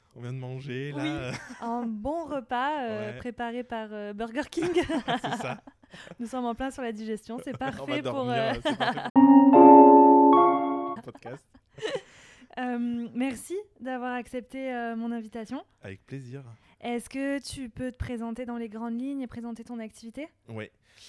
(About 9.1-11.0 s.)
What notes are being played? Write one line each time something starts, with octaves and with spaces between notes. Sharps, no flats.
C4 C#4 A#5
C#4 F4 G#4 D5 F5 A5
F5 C#6